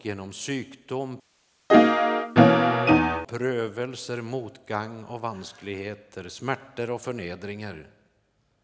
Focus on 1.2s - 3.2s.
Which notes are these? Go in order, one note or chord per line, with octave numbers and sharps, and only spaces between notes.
A#3 D#4 F#4 G#4 D#5
B2 E3 A#3 C#4
E2 D#4 D#7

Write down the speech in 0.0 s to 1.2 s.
genom sjukdom,